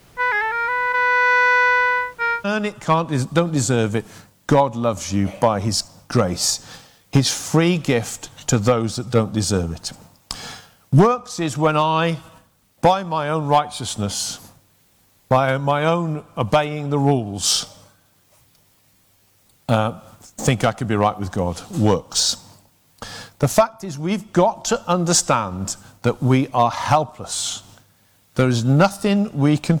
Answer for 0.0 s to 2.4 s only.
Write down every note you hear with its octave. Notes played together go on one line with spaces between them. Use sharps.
B4
G#4
A4
A#4
B4
B4
A#4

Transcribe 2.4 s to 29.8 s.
earn it, can't don't deserve it. God loves you by his grace, his free gift to those that don't deserve it. Works is when I, by my own righteousness, by my own obeying the rules, uh, think I can be right with God. Works. The fact is, we've got to understand that we are helpless. There is nothing we can